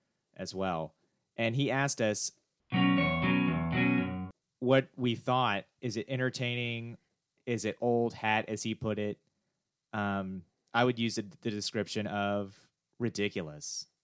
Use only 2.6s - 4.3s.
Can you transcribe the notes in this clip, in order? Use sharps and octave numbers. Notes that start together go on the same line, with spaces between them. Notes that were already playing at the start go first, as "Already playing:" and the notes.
B2 F#3 C#4
E2 C#5
B2 F#3 C#4
E2
B2 F#3 C#4
F#2